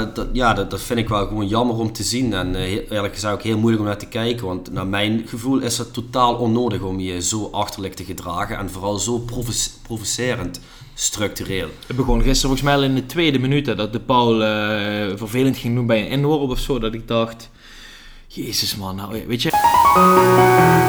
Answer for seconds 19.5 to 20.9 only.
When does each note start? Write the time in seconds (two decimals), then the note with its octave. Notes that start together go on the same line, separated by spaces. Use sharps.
19.53 G#5
19.64 A#5
19.74 B5
19.85 C#6
19.95 F#3 D#6
20.16 B2 A#5
20.38 B2 F#5
20.58 E2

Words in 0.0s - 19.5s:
ja, dat, dat, vind ik wel gewoon jammer om te zien. En uh, eerlijk gezegd ook heel moeilijk om naar te kijken. Want naar mijn gevoel is het totaal onnodig om je zo achterlijk te gedragen. En vooral zo provocerend structureel. Het begon gisteren volgens mij al in de tweede minuut dat de Paul uh, vervelend ging doen bij een inworp of zo. Dat ik dacht, jezus man, nou, weet je.